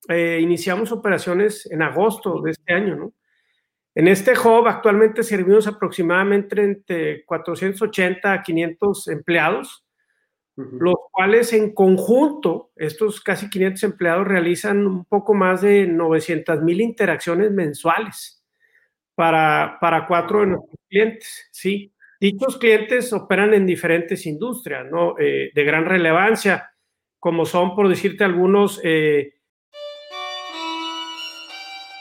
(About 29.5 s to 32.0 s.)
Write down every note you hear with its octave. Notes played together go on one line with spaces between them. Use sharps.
D5
F#4 D6
E4
F#6
F6
G5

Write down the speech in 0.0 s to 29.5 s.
iniciamos operaciones en agosto de este año, ¿no? En este hub actualmente servimos aproximadamente entre 480 a 500 empleados los cuales en conjunto, estos casi 500 empleados realizan un poco más de 900 mil interacciones mensuales para, para cuatro de nuestros clientes, ¿sí? Dichos clientes operan en diferentes industrias, ¿no? Eh, de gran relevancia, como son, por decirte algunos, eh,